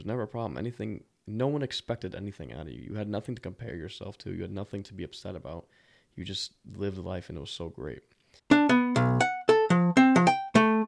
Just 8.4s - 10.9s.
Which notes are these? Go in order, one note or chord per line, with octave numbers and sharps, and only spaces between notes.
D4
B3
B1
F#5
A4
F3
C4
F3
G5
A3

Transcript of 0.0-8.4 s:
It was never a problem. Anything, no one expected anything out of you. You had nothing to compare yourself to. You had nothing to be upset about. You just lived life and it was so great.